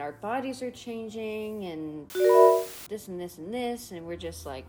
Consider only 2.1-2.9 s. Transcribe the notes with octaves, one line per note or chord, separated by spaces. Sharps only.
F#4 A#4 D5 E5 B5